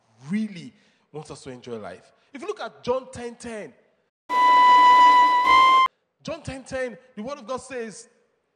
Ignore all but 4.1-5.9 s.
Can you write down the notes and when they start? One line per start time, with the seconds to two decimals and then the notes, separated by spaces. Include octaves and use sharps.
4.34 B5
5.46 C6